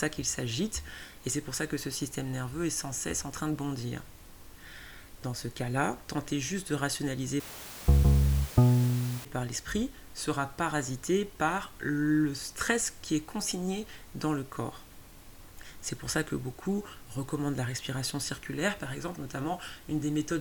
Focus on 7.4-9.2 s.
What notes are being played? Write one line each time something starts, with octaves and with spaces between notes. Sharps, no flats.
C#2
C#2
B2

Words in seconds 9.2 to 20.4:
par l'esprit sera parasité par le stress qui est consigné dans le corps. C'est pour ça que beaucoup recommandent la respiration circulaire, par exemple, notamment une des méthodes